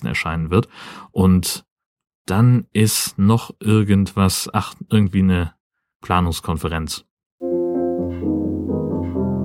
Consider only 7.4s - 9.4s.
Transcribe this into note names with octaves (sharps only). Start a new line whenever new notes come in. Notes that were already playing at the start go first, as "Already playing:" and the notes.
Already playing: C4 F4
F3
C4 F4
F2
D#3 G#3 B3 D#4
F2
D#3 G#3 B3 D#4
F2
C3 G3